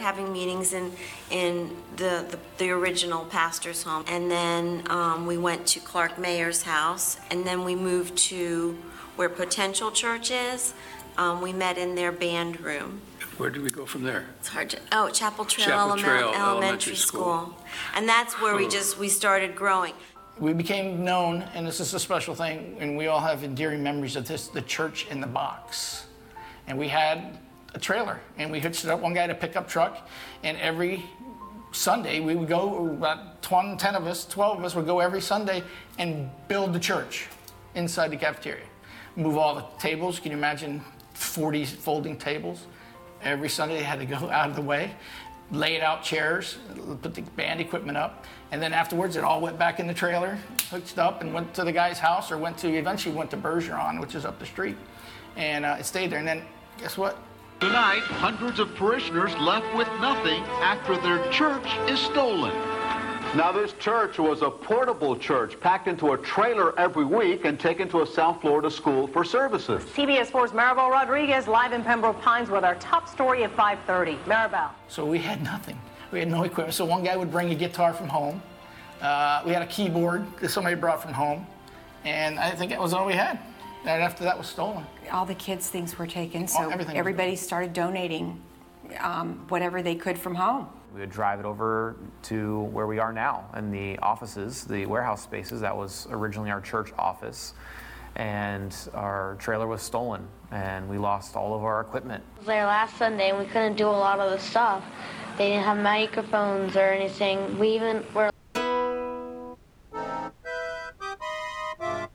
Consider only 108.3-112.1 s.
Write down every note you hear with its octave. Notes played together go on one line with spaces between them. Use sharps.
B3 E4 B4
A2 C#3 E3 C4 D#4 A4
B4 E5 G6
G4 D6 D#6 G6
D#5 B5 C6 D#6
G2 B2 G#3 F4 E5 D6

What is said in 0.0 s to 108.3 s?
having meetings in, in the, the, the original pastor's home. And then um, we went to Clark Mayer's house. And then we moved to where Potential Church is. Um, we met in their band room. Where did we go from there? It's hard to, oh, Chapel Trail, Chapel Trail Elementary, Elementary School. School. And that's where we just, we started growing. We became known, and this is a special thing, and we all have endearing memories of this, the church in the box. And we had a trailer and we hitched it up one guy to pickup truck and every sunday we would go about 20, 10 of us 12 of us would go every sunday and build the church inside the cafeteria move all the tables can you imagine 40 folding tables every sunday they had to go out of the way laid out chairs, put the band equipment up, and then afterwards it all went back in the trailer, hooked up, and went to the guy's house, or went to eventually went to Bergeron, which is up the street, and uh, it stayed there. And then guess what? Tonight, hundreds of parishioners left with nothing after their church is stolen. Now, this church was a portable church packed into a trailer every week and taken to a South Florida school for services. CBS 4's Maribel Rodriguez live in Pembroke Pines with our top story at 5:30. Maribel. So we had nothing. We had no equipment. So one guy would bring a guitar from home. Uh, we had a keyboard that somebody brought from home, and I think that was all we had. And after that was stolen. All the kids' things were taken, so everything was everybody started donating um, whatever they could from home. We would drive it over to where we are now in the offices, the warehouse spaces. That was originally our church office. And our trailer was stolen, and we lost all of our equipment. I was there last Sunday, and we couldn't do a lot of the stuff. They didn't have microphones or anything. We even were